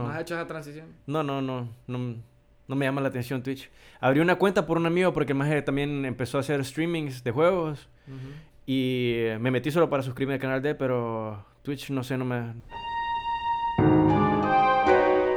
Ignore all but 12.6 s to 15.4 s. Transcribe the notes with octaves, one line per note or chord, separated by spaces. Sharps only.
A#5
D2 G#2 D#3
G#3 D4 D5 G#5
C5 G5 D#6
D#4 F#4 B4 C#5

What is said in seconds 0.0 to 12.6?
¿No has hecho esa transición? No, no, no, no, no me llama la atención Twitch. Abrí una cuenta por un amigo porque más también empezó a hacer streamings de juegos y me metí solo para suscribirme al canal de, pero Twitch no sé, no me,